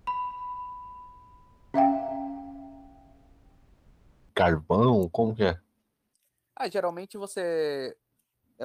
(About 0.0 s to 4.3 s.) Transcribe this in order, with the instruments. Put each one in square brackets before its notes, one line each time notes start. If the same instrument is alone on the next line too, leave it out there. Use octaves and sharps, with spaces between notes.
[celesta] B5
[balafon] C#4 E5 F5 G5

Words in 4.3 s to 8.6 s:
carvão, como que é? Ah, geralmente você é